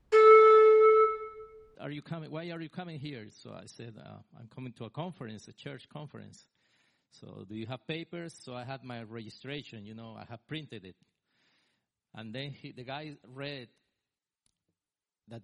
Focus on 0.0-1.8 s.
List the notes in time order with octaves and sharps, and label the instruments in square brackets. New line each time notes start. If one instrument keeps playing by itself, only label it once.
[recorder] A4